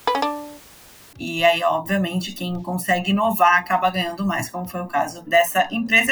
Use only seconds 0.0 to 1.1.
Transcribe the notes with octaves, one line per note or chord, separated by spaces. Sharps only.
B4
C#4
D4